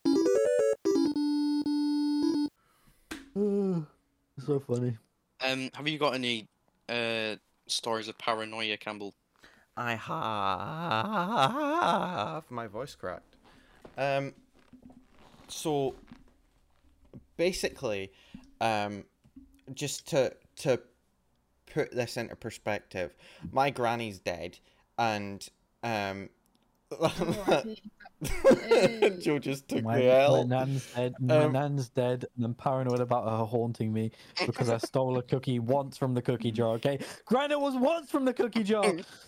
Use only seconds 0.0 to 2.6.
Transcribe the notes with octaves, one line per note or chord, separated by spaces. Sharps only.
C#4 E4
E4 G4
G4 B4
A4 C#5
B4 D5
A4 C#5
E4 G4
C#4 E4
D4
D4
D4
E4
D4